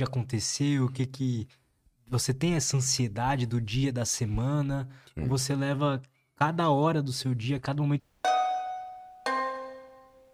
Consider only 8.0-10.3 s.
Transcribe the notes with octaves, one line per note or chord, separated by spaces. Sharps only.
D#5 F#5
C4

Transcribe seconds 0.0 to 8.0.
acontecer, o que que você tem essa ansiedade do dia, da semana, Sim. você leva cada hora do seu dia, cada momento